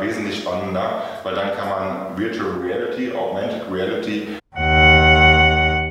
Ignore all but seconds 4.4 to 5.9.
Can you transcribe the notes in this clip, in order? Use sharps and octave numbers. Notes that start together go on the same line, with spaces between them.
D#2 F#5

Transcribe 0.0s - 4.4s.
wesentlich spannender, weil dann kann man Virtual Reality, Augmented Reality